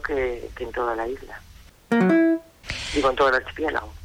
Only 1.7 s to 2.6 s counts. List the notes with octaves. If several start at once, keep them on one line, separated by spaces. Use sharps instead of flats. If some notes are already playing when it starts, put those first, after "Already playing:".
A#3
F#3
E4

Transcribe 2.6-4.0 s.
digo en todo el archipiélago.